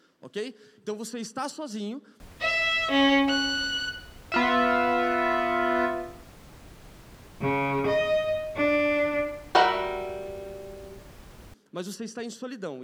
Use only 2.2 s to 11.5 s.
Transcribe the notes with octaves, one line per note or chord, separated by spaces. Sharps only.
E5
C#4
F#6
B3 F4 E5
C#3
D#5
D4
G3 F#4 A#4 E5 F#5